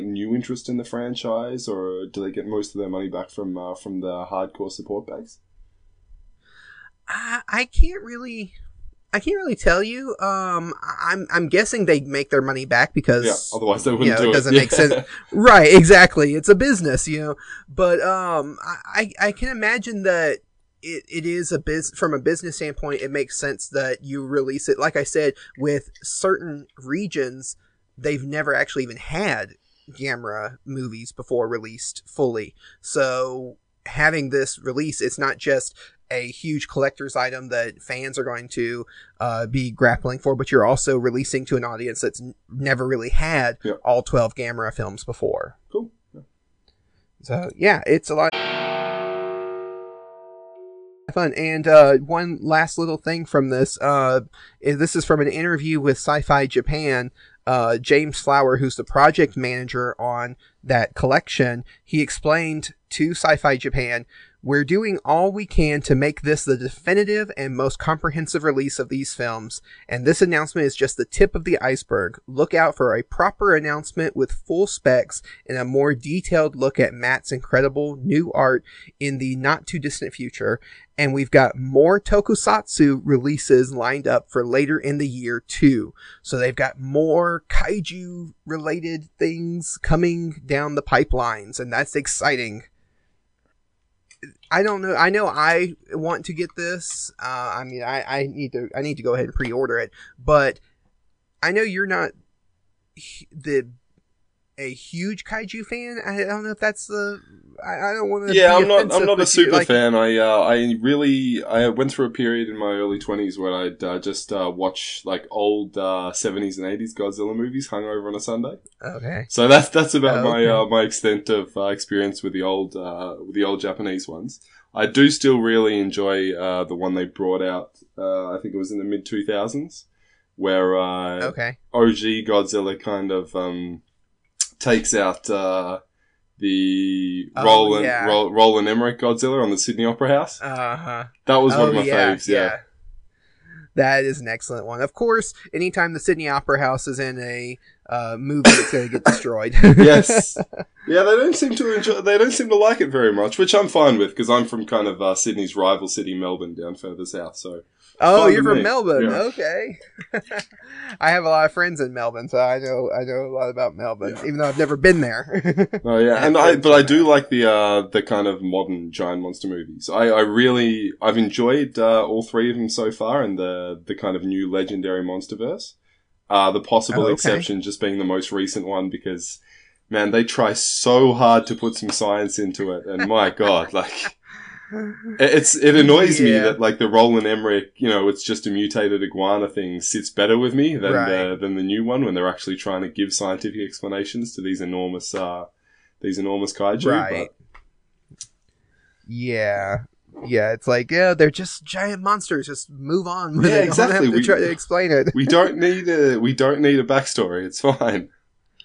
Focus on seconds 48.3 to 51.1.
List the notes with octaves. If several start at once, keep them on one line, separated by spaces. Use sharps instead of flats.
F#4 A#4 E5 G5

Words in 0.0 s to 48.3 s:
new interest in the franchise, or do they get most of their money back from uh, from the hardcore support base? I, I can't really, I can't really tell you. Um, I'm I'm guessing they make their money back because Yeah, otherwise they wouldn't you know, do it it. doesn't Yeah. make sense. right, exactly. It's a business, you know. But um, I I can imagine that it, it is a biz from a business standpoint. It makes sense that you release it. Like I said, with certain regions, they've never actually even had Gamera movies before released fully. So having this release, it's not just a huge collector's item that fans are going to uh, be grappling for, but you're also releasing to an audience that's n- never really had Yeah. all 12 Gamera films before. Cool. So yeah, it's a lot